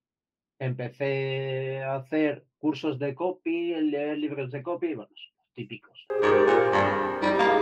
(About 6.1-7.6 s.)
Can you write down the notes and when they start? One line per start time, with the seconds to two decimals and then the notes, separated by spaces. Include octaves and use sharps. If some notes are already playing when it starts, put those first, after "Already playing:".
Already playing: G4 G#4 C5
6.22 G#2 G4 A#4
6.47 A#2
6.72 G2
7.22 G3 D#4 G4
7.39 A#3
7.47 G#4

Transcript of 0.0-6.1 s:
empecé a hacer cursos de copy, leer libros de copy, bueno, típicos.